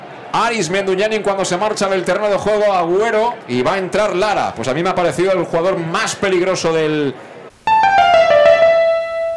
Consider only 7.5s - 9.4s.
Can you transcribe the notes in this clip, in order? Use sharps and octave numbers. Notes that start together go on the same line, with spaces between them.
A5
G5
F5
E5
D5
E5
E5